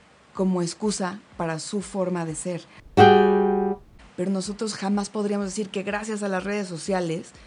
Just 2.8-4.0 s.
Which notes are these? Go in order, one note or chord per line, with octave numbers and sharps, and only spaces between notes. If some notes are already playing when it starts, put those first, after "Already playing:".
G3 F#4 G#4 G5